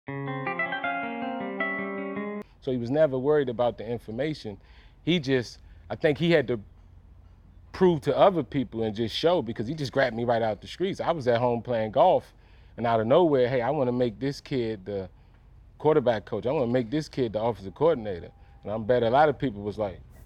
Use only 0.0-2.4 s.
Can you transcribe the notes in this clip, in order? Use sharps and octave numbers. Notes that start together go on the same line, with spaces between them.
C#3
C4
F3 G4
E5
C#4
G5
C#4 F5
A#3
C4
G3
C#4 E5
G3
C#4
G#3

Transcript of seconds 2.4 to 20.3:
so he was never worried about the information. He just, I think he had to prove to other people and just show because he just grabbed me right out the streets. I was at home playing golf, and out of nowhere, hey, I want to make this kid the quarterback coach. I want to make this kid the offensive coordinator. And I'm bet a lot of people was like,